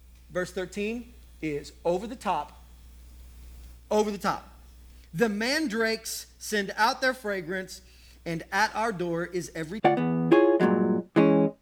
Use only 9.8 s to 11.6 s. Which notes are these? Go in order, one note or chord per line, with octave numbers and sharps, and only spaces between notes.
D2 F4 D5 F#5
E2 B3
E4 F4 G#4 C#5
G2 A#2 C#3 F#3 G#3
E3 G#3 C#4